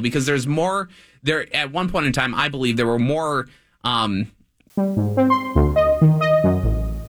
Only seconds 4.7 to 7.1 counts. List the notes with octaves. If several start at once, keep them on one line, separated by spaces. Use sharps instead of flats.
G3
G#2
C4
C6
D2
D#5
D#3
D#5
F#2
A1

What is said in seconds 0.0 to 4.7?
Because there's more there at one point in time, I believe there were more, um,